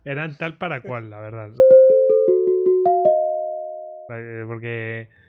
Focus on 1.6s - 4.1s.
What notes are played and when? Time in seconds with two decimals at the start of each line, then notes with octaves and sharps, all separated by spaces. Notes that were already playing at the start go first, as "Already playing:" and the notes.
Already playing: C5
1.71 C5
1.90 A4
2.09 A4
2.28 F#4
2.47 F#4
2.66 F#4
2.86 F5
3.05 D#5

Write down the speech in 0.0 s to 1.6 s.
Eran tal para cual, la verdad.